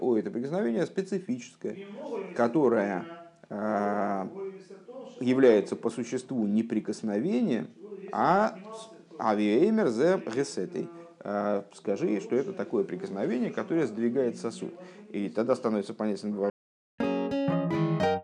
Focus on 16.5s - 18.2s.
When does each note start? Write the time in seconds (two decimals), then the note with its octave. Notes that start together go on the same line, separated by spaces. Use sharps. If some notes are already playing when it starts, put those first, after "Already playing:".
17.00 F#3 A#3 C#4 G#4
17.31 C#4
17.48 E3 F3 D#5
17.71 D#3 E3 G#3 E4 D5
18.00 F#2 A#4 D#5 G5